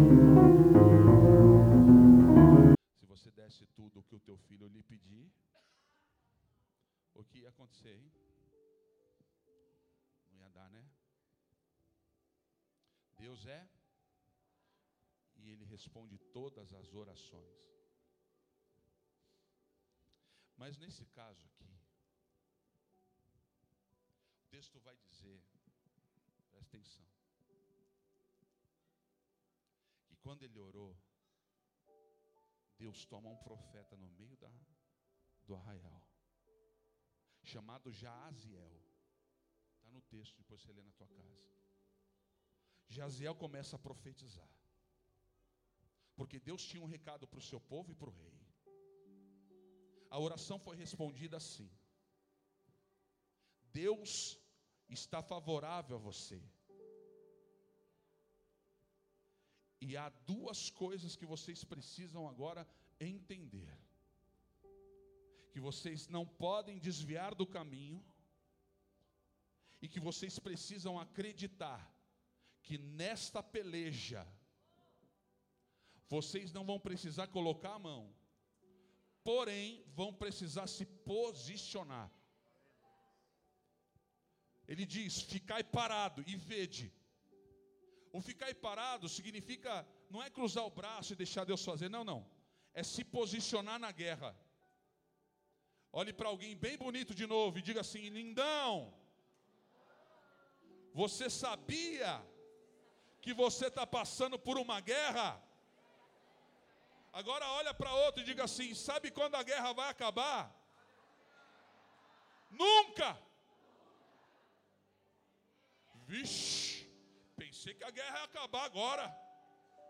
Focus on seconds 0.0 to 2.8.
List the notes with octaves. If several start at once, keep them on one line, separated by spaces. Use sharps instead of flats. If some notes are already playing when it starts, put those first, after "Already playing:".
Already playing: D2 D#3 E4
C3
D#3
F#4
E3 F4
E3
G#2
E3
A#1
F3
A#2
F3
E2
B2
E2
E2
D#4
D#2 E4
C#3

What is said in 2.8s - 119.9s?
Se você desse tudo o que o teu filho lhe pedir, o que ia acontecer, hein? Não ia dar, né? Deus é e ele responde todas as orações. Mas nesse caso aqui, o texto vai dizer, presta atenção, que quando ele orou, Deus toma um profeta no meio da, do arraial, chamado Jaziel. Está no texto, depois você lê na tua casa. Jaziel começa a profetizar. Porque Deus tinha um recado para o seu povo e para o rei. A oração foi respondida assim: Deus está favorável a você. E há duas coisas que vocês precisam agora entender: que vocês não podem desviar do caminho, e que vocês precisam acreditar que nesta peleja, vocês não vão precisar colocar a mão, porém vão precisar se posicionar. Ele diz: ficai parado e vede. O ficar parado significa, não é cruzar o braço e deixar Deus fazer, não, não. É se posicionar na guerra. Olhe para alguém bem bonito de novo e diga assim: lindão, você sabia que você está passando por uma guerra? Agora olha para outro e diga assim: sabe quando a guerra vai acabar? Nunca! Vixe! Pensei que a guerra ia acabar agora.